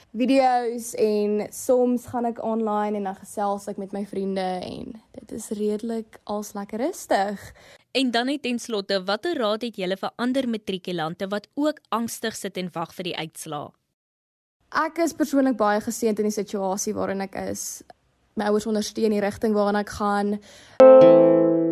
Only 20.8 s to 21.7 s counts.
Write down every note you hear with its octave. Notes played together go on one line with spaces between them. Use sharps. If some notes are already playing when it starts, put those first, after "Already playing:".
Already playing: A3 C4
E3